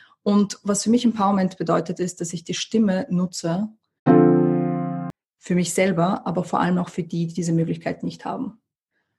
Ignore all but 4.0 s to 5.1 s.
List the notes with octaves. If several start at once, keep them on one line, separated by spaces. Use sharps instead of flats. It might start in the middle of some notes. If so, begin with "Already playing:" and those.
D3 F3 C4 F4 A4